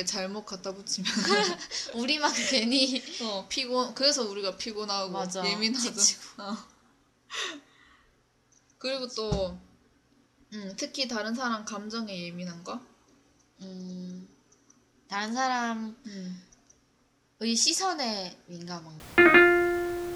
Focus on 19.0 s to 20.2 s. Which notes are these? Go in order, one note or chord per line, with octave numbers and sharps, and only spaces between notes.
F4
D#4
F4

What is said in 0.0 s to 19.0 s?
잘못 갖다 붙이면 우리만 괜히 어, 피곤 그래서 우리가 피곤하고 맞아. 예민하죠. 어. 그리고 또 음, 특히 다른 사람 감정에 예민한 거. 음, 다른 사람의 음. 시선에 민감한